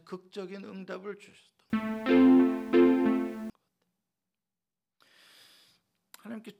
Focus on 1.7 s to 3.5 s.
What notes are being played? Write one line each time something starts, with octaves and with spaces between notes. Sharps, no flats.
A3
C4 F4 A4
A3
C4 F4 A4
A3